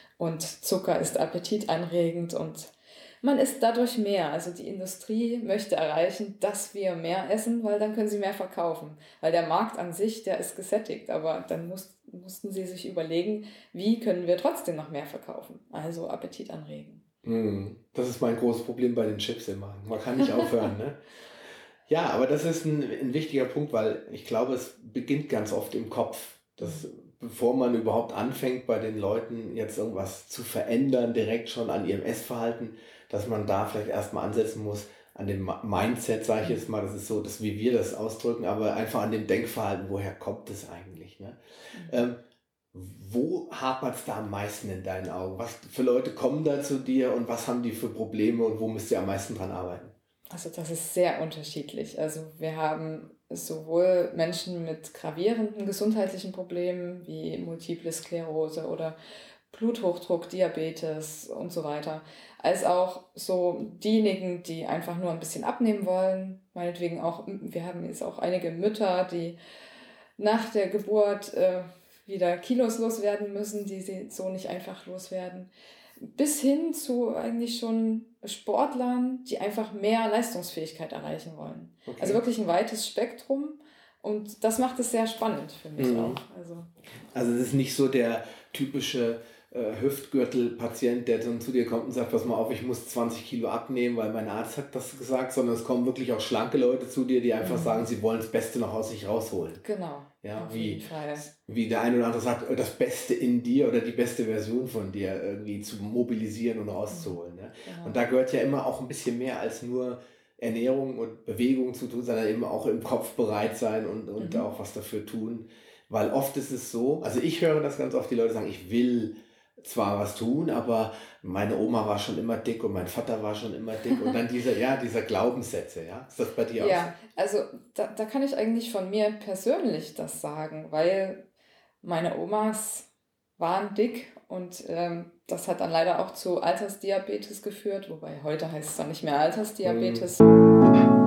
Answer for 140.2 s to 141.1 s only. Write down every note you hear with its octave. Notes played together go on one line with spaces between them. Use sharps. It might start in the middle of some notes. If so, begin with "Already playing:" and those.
Already playing: A2 E3 A3 C#4 A4
B2 A3 C#4